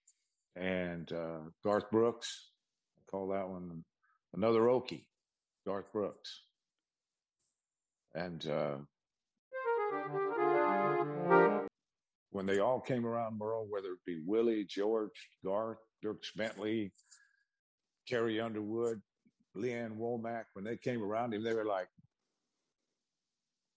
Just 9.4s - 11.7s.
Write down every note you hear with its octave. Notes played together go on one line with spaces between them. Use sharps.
C5
A#4
G#4
D3 G4
D3
G4
D3
A#4
D3 F4 G#4
D4
G3
D3
D3
F3
D3 G4 A#4
G#3